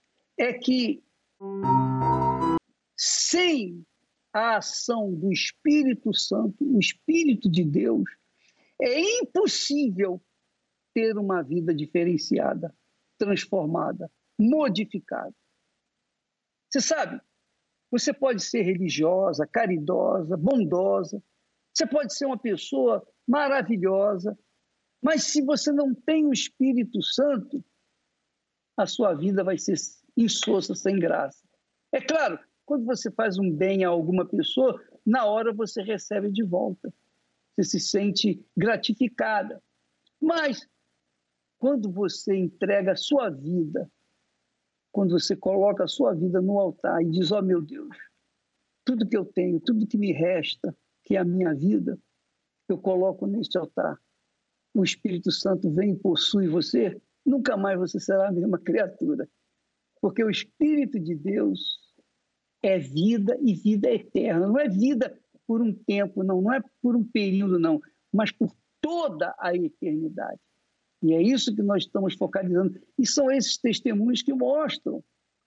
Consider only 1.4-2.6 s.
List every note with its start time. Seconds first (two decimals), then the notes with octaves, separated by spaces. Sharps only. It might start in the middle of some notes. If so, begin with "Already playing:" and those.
Already playing: G3
1.63 C3 A#5
2.01 C2 A#5
2.11 B5
2.20 A#5
2.40 E3 B5